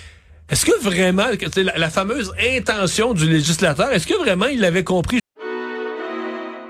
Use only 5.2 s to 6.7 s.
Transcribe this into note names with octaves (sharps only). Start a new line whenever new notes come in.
B3 D#4 F#4 A4 B4
A#3 C4 E4 F#4 D#5